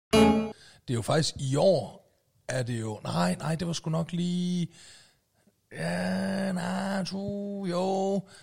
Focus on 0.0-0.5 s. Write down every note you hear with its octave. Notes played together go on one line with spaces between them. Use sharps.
E2 C#3 G#3 A3 C#4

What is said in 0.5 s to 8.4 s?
det er jo faktisk i år, er det jo, nej, nej, det var sgu nok lige, ja, nej, tu, jo,